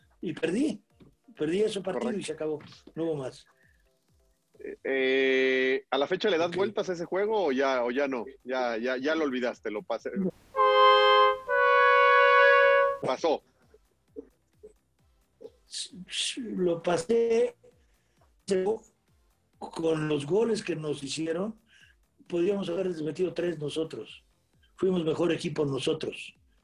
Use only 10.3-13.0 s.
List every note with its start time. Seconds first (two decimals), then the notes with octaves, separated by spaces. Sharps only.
10.57 G#4 C5 C6
11.50 B4 C#5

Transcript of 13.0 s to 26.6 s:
pasó. Lo pasé con los goles que nos hicieron. Podríamos haber metido tres nosotros. Fuimos mejor equipo nosotros.